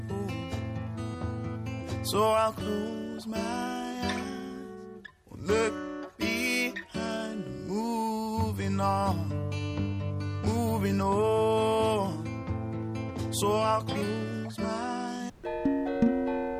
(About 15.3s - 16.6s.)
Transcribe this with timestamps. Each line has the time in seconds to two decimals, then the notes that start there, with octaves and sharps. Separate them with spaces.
15.44 F4 A#4 D#5 A5
15.65 C#4 F4
15.86 A#4 C#5 F#5
16.02 A#3
16.06 C4 F4
16.26 A#4 C#5 F#5 A5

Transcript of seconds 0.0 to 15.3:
old. So I'll close my eyes, look behind, moving on, moving on. So I'll close my